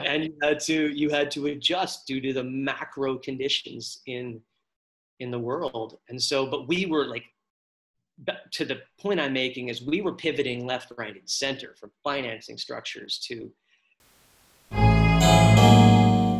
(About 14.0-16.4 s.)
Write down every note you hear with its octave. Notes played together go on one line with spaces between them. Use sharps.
A1 G#4
F3 E4 F#5
G#2 F#3 A#3